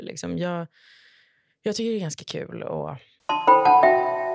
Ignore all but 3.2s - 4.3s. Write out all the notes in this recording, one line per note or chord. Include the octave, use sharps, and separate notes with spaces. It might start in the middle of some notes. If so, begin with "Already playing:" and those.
A5 C6
E4 A4 C5 G5 B5
F#5 A5
F#4 E5 G5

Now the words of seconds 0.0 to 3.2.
Liksom. Jag, jag tycker det är ganska kul att